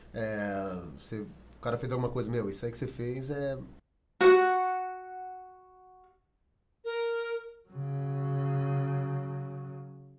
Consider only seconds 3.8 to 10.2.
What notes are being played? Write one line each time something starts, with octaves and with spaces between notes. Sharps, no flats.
F#4 F#5
A#4
C#3 F#3